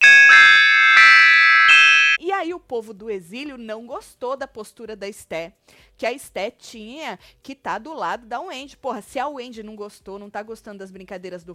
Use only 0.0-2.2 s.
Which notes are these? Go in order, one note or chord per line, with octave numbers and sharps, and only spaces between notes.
G#6 C#7 D#7 E7
E6 G6 A6 C7
E6 A6 B6 D7
E6 D#7 E7 G7